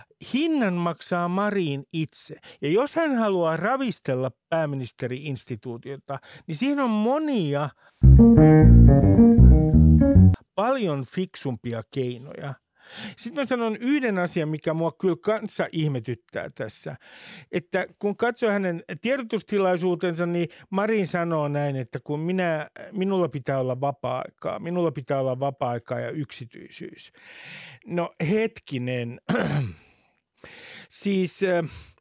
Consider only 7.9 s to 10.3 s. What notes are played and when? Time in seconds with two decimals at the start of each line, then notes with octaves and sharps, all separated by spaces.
8.03 C2
8.19 A#3
8.37 D#3
8.62 A#1
8.88 C#3
9.03 G2
9.18 A#3
9.38 B1
9.51 D#3
9.73 D#2
10.01 C#4
10.15 F#2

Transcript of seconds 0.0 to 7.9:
Hinnan maksaa Marin itse. Ja jos hän haluaa ravistella pääministeriinstituutiota, niin siihen on monia